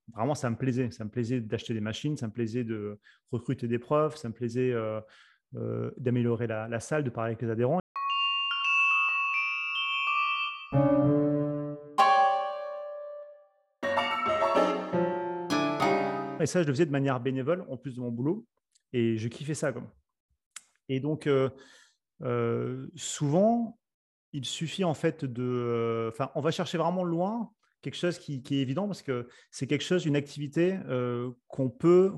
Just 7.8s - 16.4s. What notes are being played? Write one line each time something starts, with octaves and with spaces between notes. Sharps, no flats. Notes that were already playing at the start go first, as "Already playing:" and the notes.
C#6
F7
F6
E7
D#6
C#6
D7
G7
D#7
D6
C#3 D4
D3
C#5 D5 G5 C6
G1 C#5 A#6
F5 A5 D6 C#7 F7
E6
C#2 D#5
C#5 E5 A5 A#5 C#6 E6
F#3 C4 D4 D#4 G#4 A4
F3 F#3
D3 D4 E4 G#5
C#3 G3 D#4 G5 D#6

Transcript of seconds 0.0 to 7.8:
Vraiment, ça me plaisait. Ça me plaisait d'acheter des machines, ça me plaisait de recruter des profs, ça me plaisait d'améliorer la, salle, de parler avec les adhérents.